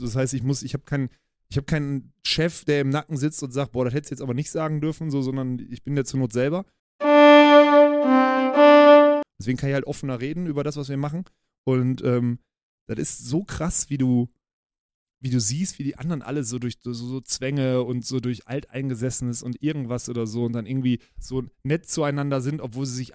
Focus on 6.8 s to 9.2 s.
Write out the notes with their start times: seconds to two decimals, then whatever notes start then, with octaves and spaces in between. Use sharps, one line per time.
7.05 D4
8.05 C4
8.55 D4